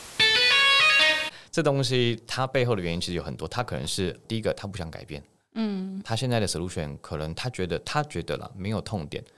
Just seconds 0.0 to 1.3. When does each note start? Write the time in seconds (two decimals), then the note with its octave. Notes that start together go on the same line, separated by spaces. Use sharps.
0.20 A4
0.36 B4
0.50 C#5
0.80 D#5
0.89 C#5
1.00 D#4